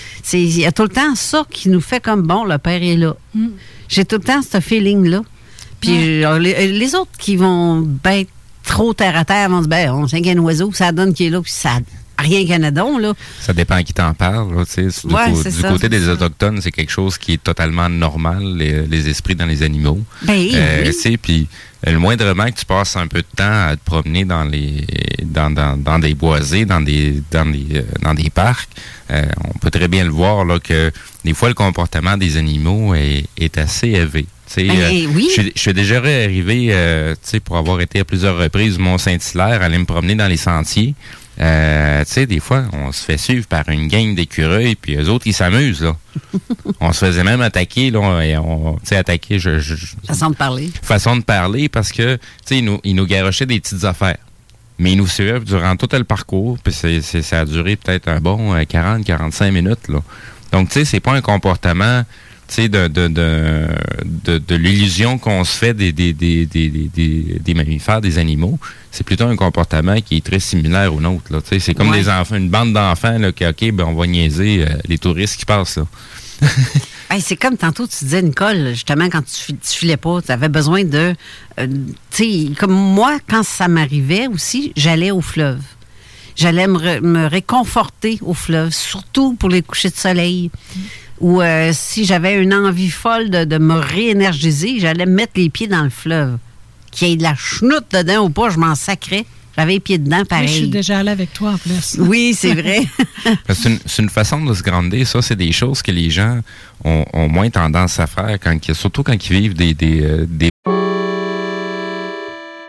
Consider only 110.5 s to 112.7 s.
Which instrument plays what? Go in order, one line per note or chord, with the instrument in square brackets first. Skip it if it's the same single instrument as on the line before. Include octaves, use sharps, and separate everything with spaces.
[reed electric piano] F#3 [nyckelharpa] E4 D5 [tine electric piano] G4 G#4 C#6